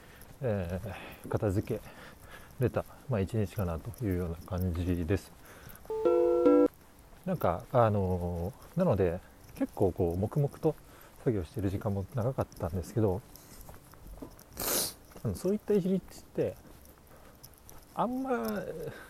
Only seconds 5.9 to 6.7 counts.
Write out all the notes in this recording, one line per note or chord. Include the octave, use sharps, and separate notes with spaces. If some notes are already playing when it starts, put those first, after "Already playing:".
Already playing: A4
F4 B4
D4 B4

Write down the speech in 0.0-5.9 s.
えー、片付けれた、まあ、一日かなというような感じです。